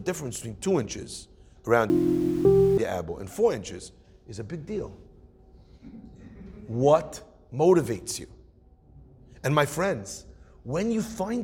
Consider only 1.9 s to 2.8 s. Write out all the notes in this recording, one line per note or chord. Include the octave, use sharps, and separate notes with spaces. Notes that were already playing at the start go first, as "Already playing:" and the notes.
Already playing: C2 C3 F3 C4 D#4 F4
C2 C3 F3 G4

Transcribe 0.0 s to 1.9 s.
difference between two inches around